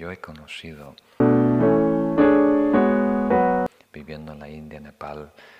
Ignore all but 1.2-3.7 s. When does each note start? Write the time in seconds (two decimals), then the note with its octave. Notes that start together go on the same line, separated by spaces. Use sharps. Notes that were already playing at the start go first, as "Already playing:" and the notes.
Already playing: B2 A3 D4
1.59 E3 A3 C#4
2.17 A3 D4 G#4 C#5
2.73 G#3 B3 F#4 C#5
3.30 F#3 B3 F#4 B4